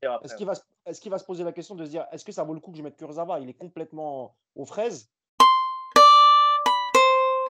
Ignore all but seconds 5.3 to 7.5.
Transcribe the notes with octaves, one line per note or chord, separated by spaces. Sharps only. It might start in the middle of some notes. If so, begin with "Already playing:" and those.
C6
D5
B5
C5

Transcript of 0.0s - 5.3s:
est-ce qu'il va, est qu'il va se poser la question de se dire est-ce que ça vaut le coup que je mette Kurzawa? Il est complètement aux fraises.